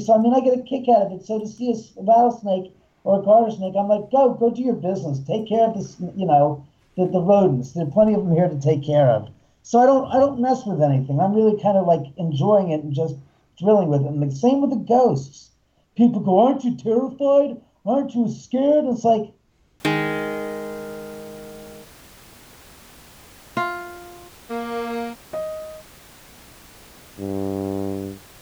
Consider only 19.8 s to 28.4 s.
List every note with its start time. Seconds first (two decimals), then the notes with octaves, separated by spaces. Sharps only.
19.85 D#3 G#3
23.57 F4
24.50 A#3
25.33 D#5
27.19 G2